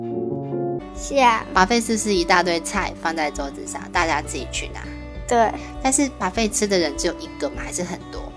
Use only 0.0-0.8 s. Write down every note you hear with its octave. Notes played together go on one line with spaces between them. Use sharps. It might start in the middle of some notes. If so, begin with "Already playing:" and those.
Already playing: A#2
F#3 A3 C#4
C#3
A3 C4 F4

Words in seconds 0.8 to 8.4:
像巴菲是不是一大堆菜放在桌子上，大家自己去拿？对，但是巴菲吃的人只有一个嘛，还是很多？